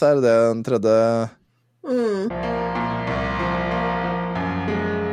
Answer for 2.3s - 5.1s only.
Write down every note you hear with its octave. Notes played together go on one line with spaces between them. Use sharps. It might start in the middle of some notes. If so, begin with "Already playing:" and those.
Already playing: C2 A#2 F3
A#3
A#2
C2
F3
A#3
F3
F#2
G#3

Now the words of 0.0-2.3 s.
Er det den tredje Mm.